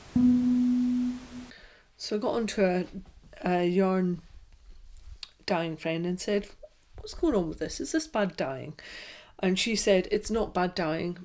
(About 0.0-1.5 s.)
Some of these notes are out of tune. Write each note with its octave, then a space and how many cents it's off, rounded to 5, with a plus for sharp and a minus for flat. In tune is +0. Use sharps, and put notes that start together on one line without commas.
B3 +5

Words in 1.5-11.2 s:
So I got onto a, a yarn dyeing friend and said, what's going on with this? Is this bad dyeing? and she said it's not bad dyeing.